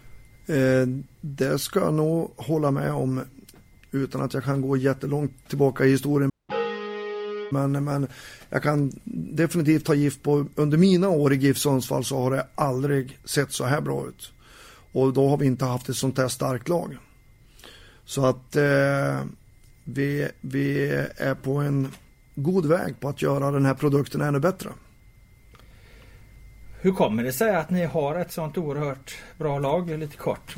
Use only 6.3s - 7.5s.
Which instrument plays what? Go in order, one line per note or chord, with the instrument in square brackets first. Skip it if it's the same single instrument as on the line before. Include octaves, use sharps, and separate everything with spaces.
[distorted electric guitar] G#3 [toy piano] A#4 C5 G#5